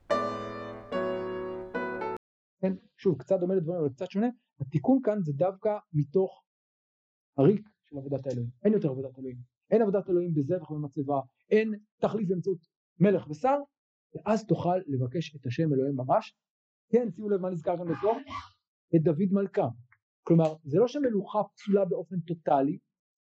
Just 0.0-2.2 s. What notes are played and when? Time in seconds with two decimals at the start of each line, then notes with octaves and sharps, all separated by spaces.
0.10 A2 G#3 B3 D5
0.92 A2 F#3 B3 C#5
1.74 A2 F#3 B3 B4
2.01 A4